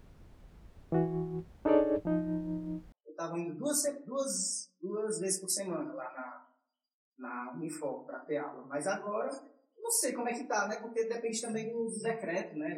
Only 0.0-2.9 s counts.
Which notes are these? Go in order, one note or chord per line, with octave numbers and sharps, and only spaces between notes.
E3 F#4
D4 D#4 G#4 A4 C#5 D5
F3 D#4